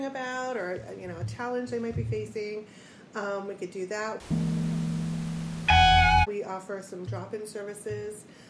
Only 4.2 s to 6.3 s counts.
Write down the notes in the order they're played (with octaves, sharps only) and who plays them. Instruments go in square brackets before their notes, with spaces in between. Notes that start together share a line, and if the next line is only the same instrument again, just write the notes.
[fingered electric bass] E3 G#3 A#3
[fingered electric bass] F1 E2 [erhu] F#5 [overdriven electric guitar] G#5